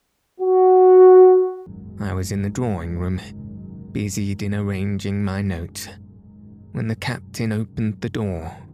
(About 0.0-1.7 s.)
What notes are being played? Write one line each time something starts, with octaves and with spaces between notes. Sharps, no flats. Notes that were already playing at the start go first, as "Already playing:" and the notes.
F#4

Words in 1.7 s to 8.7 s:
I was in the drawing room, busied in arranging my notes when the captain opened the door